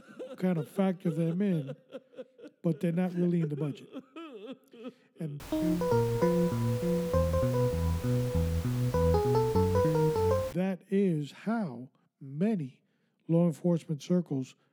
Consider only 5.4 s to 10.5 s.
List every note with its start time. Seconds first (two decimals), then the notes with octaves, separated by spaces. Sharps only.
5.52 D#4
5.62 F3
5.81 B4
5.91 A#2 A#4
6.22 F3 B4
6.52 A#2
6.82 F3
7.14 E2 C5
7.33 C5
7.43 B2
7.54 B4
7.73 E2
8.04 B2
8.34 E2
8.65 B2
8.94 E2 B4
9.14 G#4
9.25 B2
9.35 A4
9.55 F#2 A4
9.75 B4
9.85 D#3
9.95 A#4
10.16 F#2 A4
10.31 C5